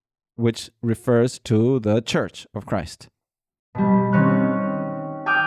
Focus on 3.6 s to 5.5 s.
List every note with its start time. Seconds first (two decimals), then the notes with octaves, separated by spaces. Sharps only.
3.75 B2 G3
4.12 D#3 C4 C#4 C#6 F#6
5.26 G5 G#5 D6 D#6 F6 G6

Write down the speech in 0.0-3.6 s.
which refers to the church of Christ,